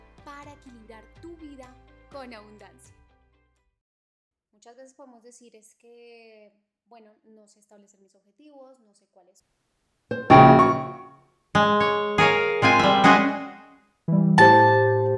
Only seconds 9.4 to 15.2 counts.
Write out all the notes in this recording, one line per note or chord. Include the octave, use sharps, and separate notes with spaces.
C5
A#1 C#3 F#4 F5 G5
C#6
G#3
C#5
G#4 A#4 C#5 F5
G#3 C4 F4 G#5
G3 E5
G#3 C#4 F#4 G#4 C5
E3 G3
A2 G4 C5 A5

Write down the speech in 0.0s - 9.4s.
para equilibrar tu vida con abundancia. Muchas veces podemos decir es que, bueno, no sé establecer mis objetivos, no sé cuáles